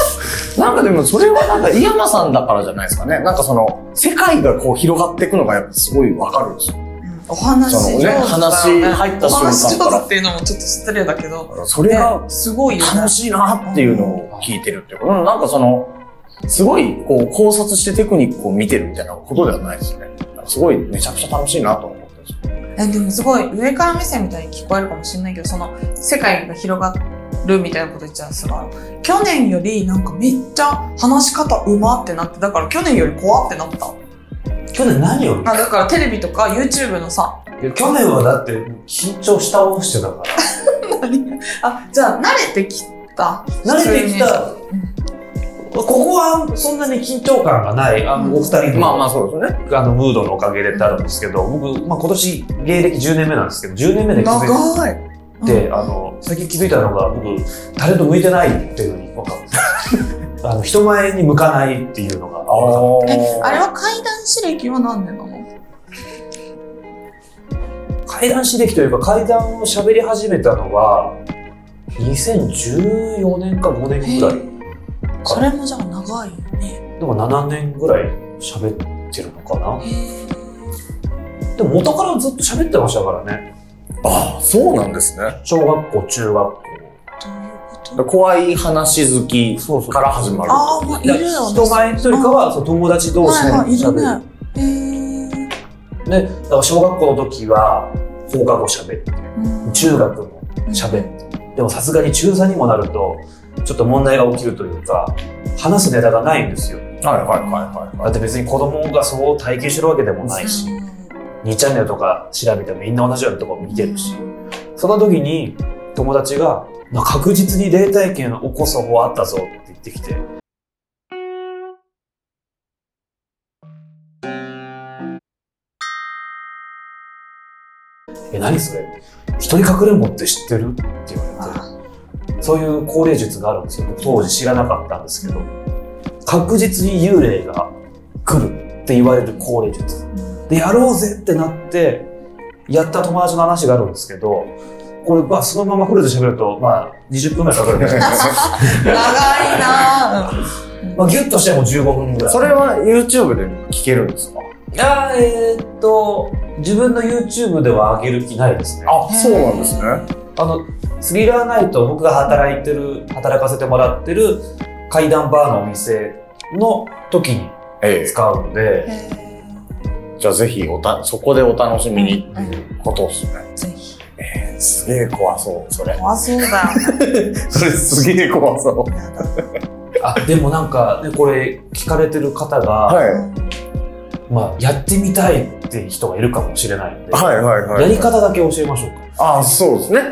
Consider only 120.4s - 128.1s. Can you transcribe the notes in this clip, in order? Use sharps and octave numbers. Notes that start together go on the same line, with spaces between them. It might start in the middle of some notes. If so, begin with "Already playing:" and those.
F#4
D#3
C3 G3 B3 C#5
F#3 C4 E4
D#6 E6 G6 A#6 C7 G7